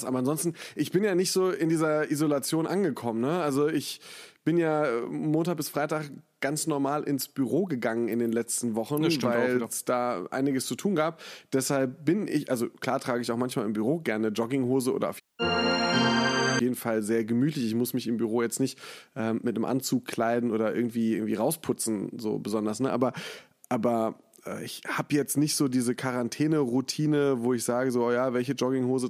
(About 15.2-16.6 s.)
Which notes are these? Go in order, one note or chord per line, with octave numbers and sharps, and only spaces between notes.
F2 F3 A#3 F6
C3 A#3 G6